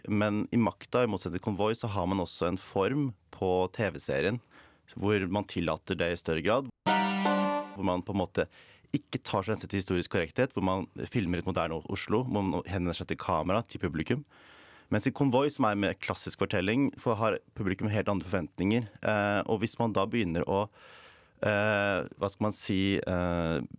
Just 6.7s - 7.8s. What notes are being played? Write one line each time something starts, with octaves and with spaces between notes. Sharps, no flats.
G3 D#4 F5 F#5
D4 C5 F#5 A5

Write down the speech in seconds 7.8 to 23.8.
Hvor man på en måte ikke tar seg hensyn til historisk korrekthet, hvor man filmer et moderne Oslo, hvor man henvender seg til kamera, til publikum. Mens i Konvoi, som er med klassisk fortelling, for har publikum helt andre forventninger. Eh, og hvis man da begynner å eh, hva skal man si eh,